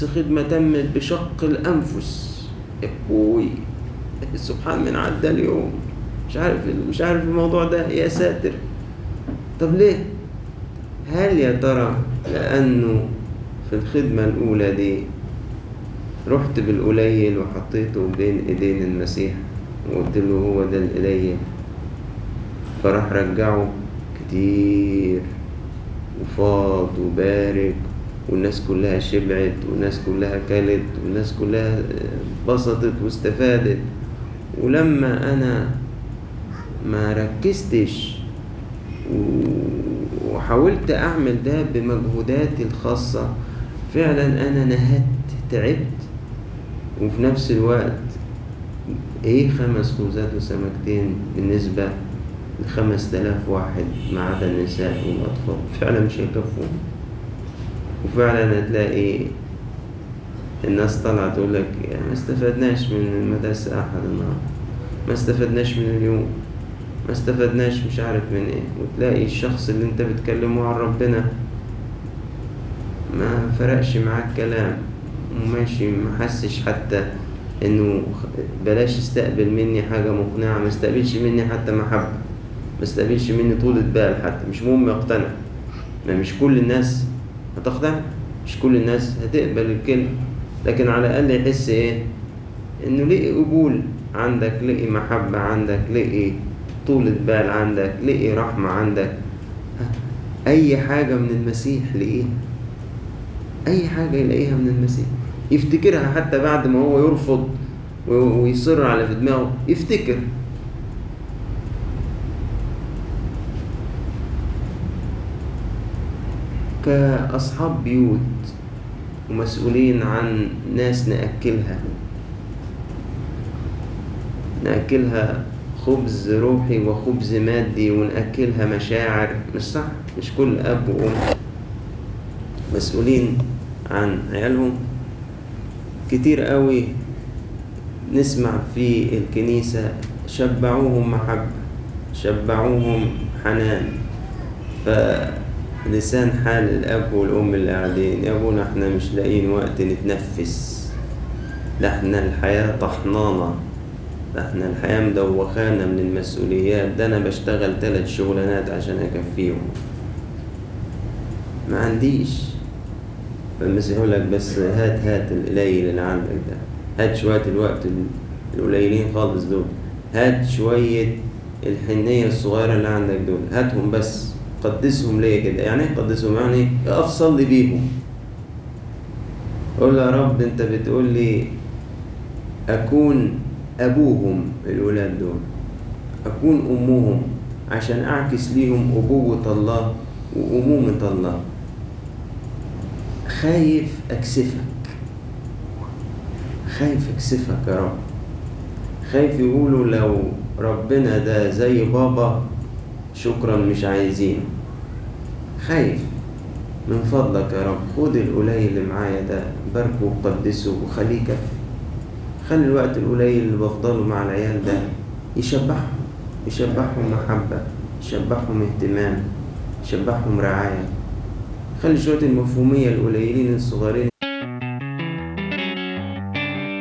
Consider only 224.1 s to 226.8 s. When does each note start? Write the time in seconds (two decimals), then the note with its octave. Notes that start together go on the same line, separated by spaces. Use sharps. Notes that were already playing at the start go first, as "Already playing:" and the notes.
224.22 C#4
224.41 B2
224.62 B2
224.81 C#3
224.99 E3
225.18 E2
225.38 G3
225.51 D4
225.58 F#3 C#4
225.77 C#4
225.97 G2
226.16 G2
226.35 C#3 D4
226.55 G3